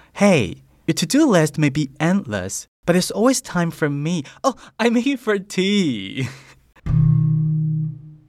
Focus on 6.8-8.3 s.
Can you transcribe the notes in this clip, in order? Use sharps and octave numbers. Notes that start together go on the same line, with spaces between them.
B2 D#3